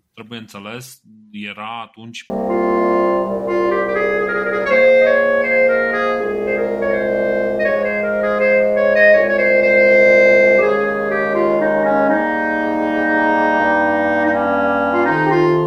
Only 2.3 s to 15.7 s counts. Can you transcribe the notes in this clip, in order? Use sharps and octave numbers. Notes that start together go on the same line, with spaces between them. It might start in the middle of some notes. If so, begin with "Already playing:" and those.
Already playing: C2 C3 G3 A#3
F4
C2 A#2 G3
F4
G4
G4
G#4
G#4
A#4
G#4
A#4
G#4
A#4
C#5
G#2 F3 A#3 C5
D#5
C#5
C5
A#4
G#4
C2 A#2 G#3 G#4
C5
A#4
C#5
C5
D#5
G#2 F3 G#3 C#5
C5
A#4
G#4
C5
C#5
D#5
C2 A#2 G#3 C#5
C#5
C5
C5
G4
D#2 C#3 G#3 G#4
G#4
G4
F4
D#4
C#4
G#2 G3 A#3 D#4
G2 G3 A#3
D#4
C#4
F4
F2 C3 D#3 D#4
G4
F4